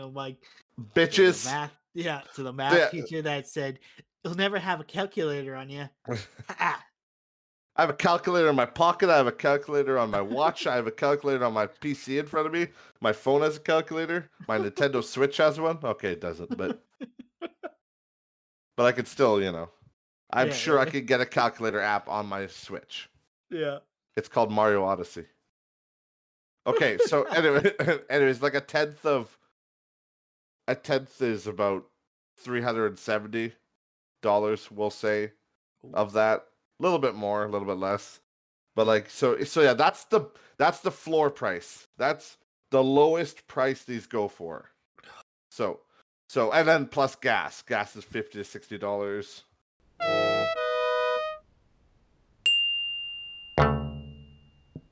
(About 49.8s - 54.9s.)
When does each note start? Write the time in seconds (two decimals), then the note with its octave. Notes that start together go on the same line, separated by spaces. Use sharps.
50.01 G#2 D#3 F3 E5
50.56 B4 D#5
52.46 F7
53.58 D2 C#3 A3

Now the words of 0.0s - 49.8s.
I'm like, Bitches. math, yeah, to the math Yeah. teacher that said, "You'll never have a calculator on you." I have a calculator in my pocket. I have a calculator on my watch. I have a calculator on my PC in front of me. My phone has a calculator. My Nintendo Switch has one. Okay, it doesn't, but but I could still, you know, I'm Yeah, sure I could get a calculator app on my Switch. yeah. It's called Mario Odyssey. Okay, so anyway, anyways, like a tenth of a tenth is about three hundred and seventy dollars, we'll say, of that. A little bit more, a little bit less. But like so so yeah, that's the that's the floor price. That's the lowest price these go for. So so and then plus gas. Gas is fifty to sixty dollars,